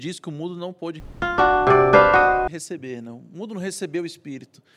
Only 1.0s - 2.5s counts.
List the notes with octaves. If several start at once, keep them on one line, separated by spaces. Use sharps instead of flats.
F4
D4 F#4
C3 D5
D4 B4 C5 F5
F#4 D#5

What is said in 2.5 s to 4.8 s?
receber, não. O mundo não recebeu o Espírito,